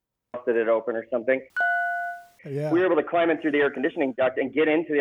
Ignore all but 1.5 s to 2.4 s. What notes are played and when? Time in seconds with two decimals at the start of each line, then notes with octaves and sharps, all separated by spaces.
1.57 F5 F#6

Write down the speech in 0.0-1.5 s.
it open or something.